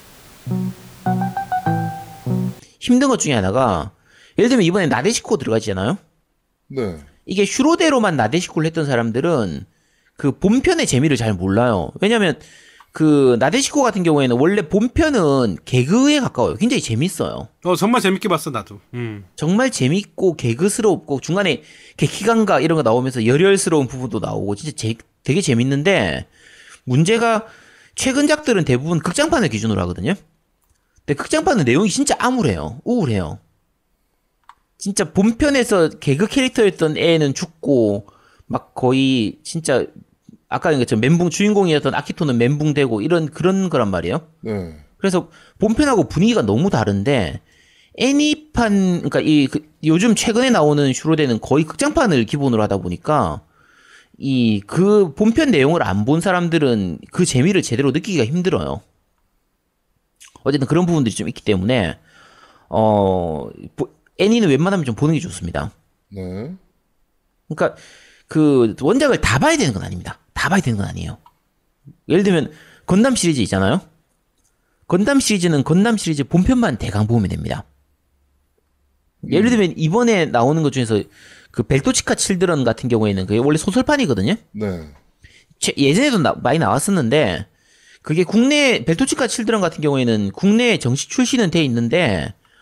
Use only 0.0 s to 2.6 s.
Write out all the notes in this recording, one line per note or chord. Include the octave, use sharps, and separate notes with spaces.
B2 F#3
B2 F#3 F#5
G5
G5
F#5
A2 E3 G5
B2 F#3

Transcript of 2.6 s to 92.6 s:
힘든 것 중에 하나가 예를 들면 이번에 나데시코 들어가잖아요. 네. 이게 슈로데로만 나데시코를 했던 사람들은 그 본편의 재미를 잘 몰라요. 왜냐면 그 나데시코 같은 경우에는 원래 본편은 개그에 가까워요. 굉장히 재밌어요. 어 정말 재밌게 봤어 나도. 음. 정말 재밌고 개그스럽고 중간에 개키감각 이런 거 나오면서 열혈스러운 부분도 나오고 진짜 제- 되게 재밌는데 문제가 최근작들은 대부분 극장판을 기준으로 하거든요. 근데 극장판은 내용이 진짜 암울해요. 우울해요. 진짜 본편에서 개그 캐릭터였던 애는 죽고 막 거의 진짜 아까 것처럼 멘붕 주인공이었던 아키토는 멘붕되고 이런 그런 거란 말이에요. 네. 그래서 본편하고 분위기가 너무 다른데 애니판 그러니까 이 그- 요즘 최근에 나오는 슈로데는 거의 극장판을 기본으로 하다 보니까 이그 본편 내용을 안본 사람들은 그 재미를 제대로 느끼기가 힘들어요. 어쨌든 그런 부분들이 좀 있기 때문에 어 보- 애니는 웬만하면 좀 보는 게 좋습니다. 네. 그러니까 그 원작을 다 봐야 되는 건 아닙니다. 다 봐야 되는 건 아니에요. 예를 들면 건담 시리즈 있잖아요. 건담 시리즈는 건담 시리즈 본편만 대강 보면 됩니다. 예를 들면 이번에 나오는 것 중에서 그 벨토치카 칠드런 같은 경우에는 그게 원래 소설판이거든요. 네. 최- 예전에도 나- 많이 나왔었는데 그게 국내 벨토치카 칠드런 같은 경우에는 국내에 정식 출시는 돼 있는데